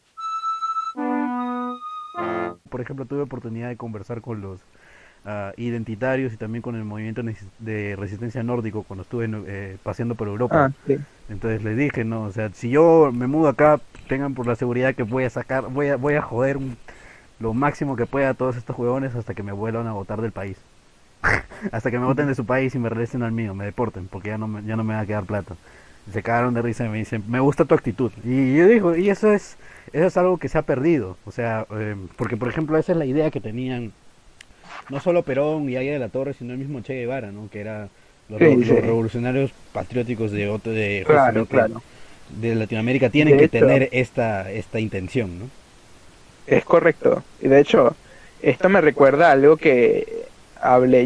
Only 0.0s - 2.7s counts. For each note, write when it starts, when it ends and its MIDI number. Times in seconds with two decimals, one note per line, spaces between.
0.18 0.91 88
0.97 1.70 59
0.97 1.24 62
1.37 2.49 87
2.16 2.47 41
2.16 2.47 45
2.16 2.47 65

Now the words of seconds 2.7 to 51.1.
por ejemplo, tuve oportunidad de conversar con los ah, identitarios y también con el movimiento de resistencia nórdico cuando estuve eh, paseando por Europa. Ah, sí. Entonces les dije, no, o sea, si yo me mudo acá, tengan por la seguridad que voy a sacar, voy a, voy a joder un- lo máximo que pueda a todos estos huevones hasta que me vuelvan a votar del país. hasta que me voten de su país y me regresen al mío, me deporten, porque ya no me, ya no me va a quedar plata. Se cagaron de risa y me dicen, me gusta tu actitud. Y yo digo, y eso es, eso es algo que se ha perdido. O sea, eh, porque por ejemplo esa es la idea que tenían no solo Perón y Aya de la Torre, sino el mismo Che Guevara, ¿no? Que era los, Sí, revolucionarios patrióticos de, otro- de, Claro, claro. de Latinoamérica tienen De que hecho- tener esta, esta intención, ¿no? Es correcto. Y de hecho, esto me recuerda a algo que hablé